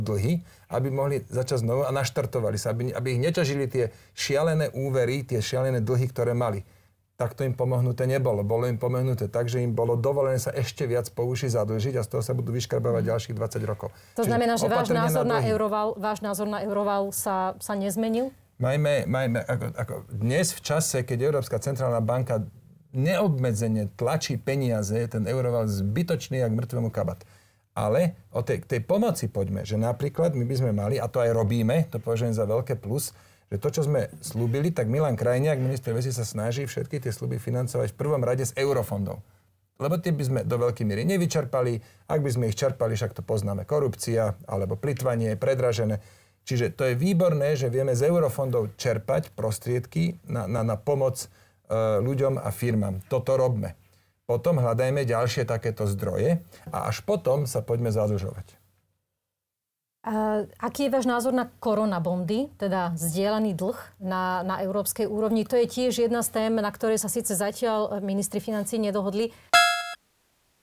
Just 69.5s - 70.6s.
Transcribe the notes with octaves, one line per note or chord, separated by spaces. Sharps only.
F5 E6 G#6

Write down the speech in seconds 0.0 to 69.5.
dlhy, aby mohli začať znovu a naštartovali sa, aby, aby ich neťažili tie šialené úvery, tie šialené dlhy, ktoré mali tak to im pomohnuté nebolo. Bolo im pomohnuté tak, že im bolo dovolené sa ešte viac po uši zadlžiť a z toho sa budú vyškrabávať mm. ďalších 20 rokov. To Čiže znamená, že váš názor, na, na euroval, váš názor na euroval sa, sa nezmenil? Majme, majme ako, ako dnes v čase, keď Európska centrálna banka neobmedzene tlačí peniaze, ten euroval zbytočný jak mŕtvemu kabat. Ale o tej, tej pomoci poďme, že napríklad my by sme mali, a to aj robíme, to považujem za veľké plus, že to, čo sme slúbili, tak Milan Krajniak, minister veci, sa snaží všetky tie sluby financovať v prvom rade z eurofondov. Lebo tie by sme do veľkej miery nevyčerpali. Ak by sme ich čerpali, však to poznáme, korupcia alebo plitvanie, predražené. Čiže to je výborné, že vieme z eurofondov čerpať prostriedky na, na, na pomoc e, ľuďom a firmám. Toto robme. Potom hľadajme ďalšie takéto zdroje a až potom sa poďme zadlžovať. Aký je váš názor na koronabondy, teda zdieľaný dlh na, na európskej úrovni? To je tiež jedna z tém, na ktorej sa síce zatiaľ ministri financí nedohodli,